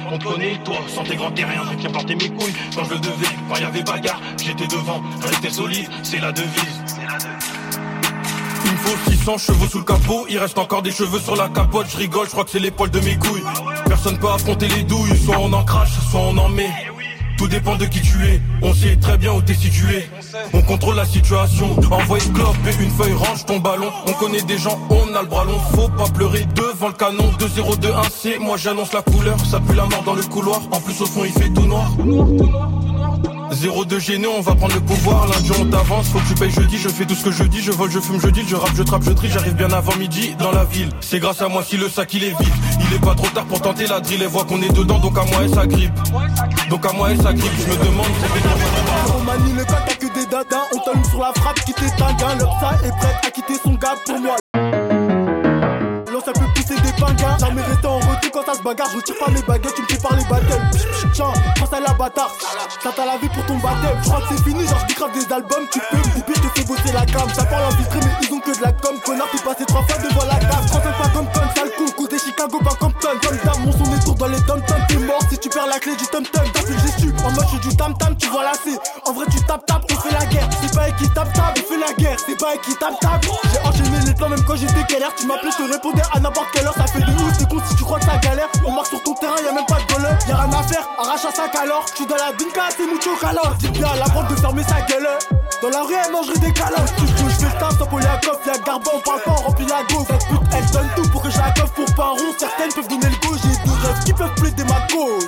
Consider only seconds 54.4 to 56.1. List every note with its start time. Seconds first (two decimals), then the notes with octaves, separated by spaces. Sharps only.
54.54 A#2 A#3
54.73 G#2 G#3
54.90 G#2 G#3
55.08 F#2 F#3
55.27 E2 E3
55.44 D#2 D#3
55.62 B1 B2
55.81 G#2